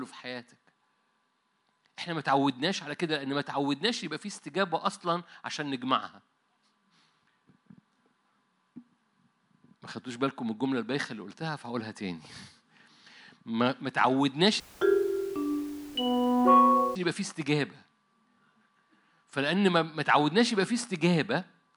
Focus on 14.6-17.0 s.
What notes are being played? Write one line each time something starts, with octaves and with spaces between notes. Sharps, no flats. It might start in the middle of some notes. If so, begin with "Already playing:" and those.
F4 G4 G#4
D4
B3 F#7
F#4 C5 C#6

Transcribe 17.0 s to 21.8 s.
ان يبقى في استجابة. فلأن ما تعودناش يبقى في استجابة